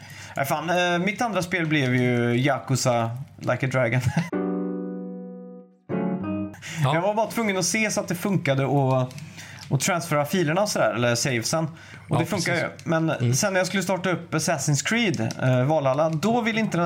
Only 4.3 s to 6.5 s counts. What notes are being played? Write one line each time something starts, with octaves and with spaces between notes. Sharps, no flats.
F#3 B3 D4 F#4 G4
D3 F3 F#3 A3 C#4
G2 D#4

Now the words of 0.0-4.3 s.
Nej, fan, eh, mitt andra spel blev ju Yakuza Like a Dragon.